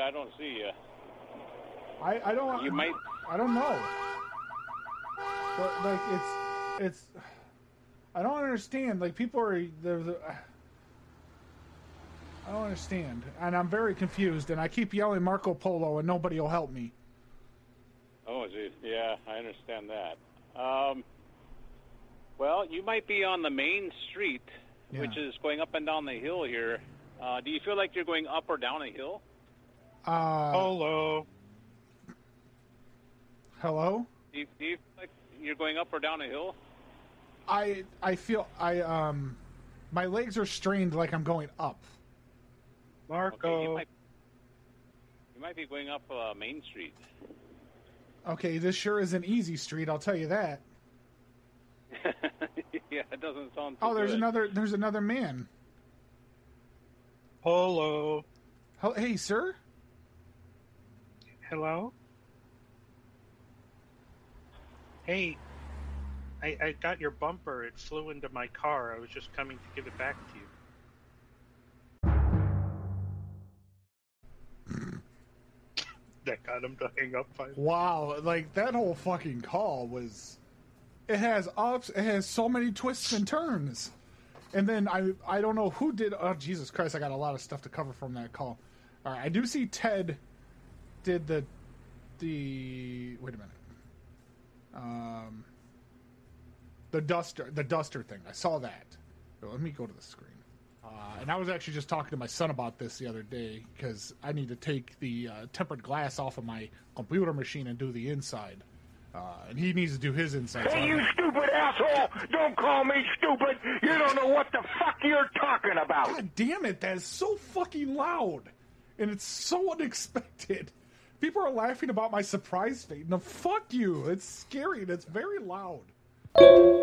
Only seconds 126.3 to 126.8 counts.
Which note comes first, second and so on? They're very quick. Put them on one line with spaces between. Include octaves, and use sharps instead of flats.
E5 C#5 F4 C5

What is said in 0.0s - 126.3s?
I don't see you. I, I don't. You might. I don't know. But like it's, it's. I don't understand. Like people are. There's. a- I don't understand, and I'm very confused. And I keep yelling Marco Polo, and nobody will help me. Oh, geez. Yeah, I understand that. Um, well, you might be on the main street, which is going up and down the hill here. Uh, do you feel like you're going up or down a hill? Uh, Hello. Hello. Do you, do you feel like you're going up or down a hill? I I feel I um my legs are strained like I'm going up. Okay, you might, you might be going up uh, Main Street. Okay, this sure is an easy street, I'll tell you that. yeah, it doesn't sound. Too Oh, there's good. another there's another man. Hello. Hel- Hey, sir. Hello? Hey, I, I got your bumper. It flew into my car. I was just coming to give it back to you. that got him to hang up finally. Wow, like that whole fucking call was it has ups, it has so many twists and turns. And then I I don't know who did oh Jesus Christ, I got a lot of stuff to cover from that call. All right, I do see Ted did the the wait a minute. Um the duster the duster thing. I saw that. Let me go to the screen. Uh, and I was actually just talking to my son about this the other day because I need to take the uh, tempered glass off of my computer machine and do the inside. Uh, and he needs to do his inside. Hey, you stupid asshole! Don't call me stupid! You don't know what the fuck you're talking about! God damn it, that is so fucking loud. And it's so unexpected. People are laughing about my surprise fate. No, fuck you. It's scary and it's very loud.